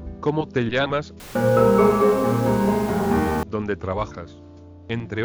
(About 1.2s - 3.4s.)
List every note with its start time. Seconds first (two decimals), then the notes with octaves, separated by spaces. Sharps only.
1.35 A#2 C5
1.56 C2 A#4
1.78 G#3 G#4
2.01 C4 G#4
2.23 A#2
2.46 C2
2.67 G#3
2.89 F1
3.11 D#2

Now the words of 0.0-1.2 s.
¿cómo te llamas?